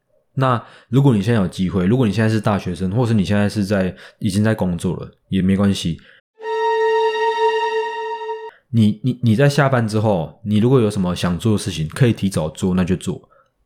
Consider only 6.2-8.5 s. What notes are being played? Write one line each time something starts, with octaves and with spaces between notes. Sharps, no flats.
A4 A#5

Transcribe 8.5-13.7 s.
你你你在下班之后，你如果有什么想做的事情，可以提早做，那就做。